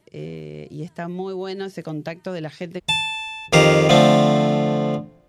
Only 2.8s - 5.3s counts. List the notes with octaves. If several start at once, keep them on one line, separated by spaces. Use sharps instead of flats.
A5
F2 D#3 G4 F5 A#5
D3 F3 A3 C4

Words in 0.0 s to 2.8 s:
eh, y está muy bueno ese contacto de la gente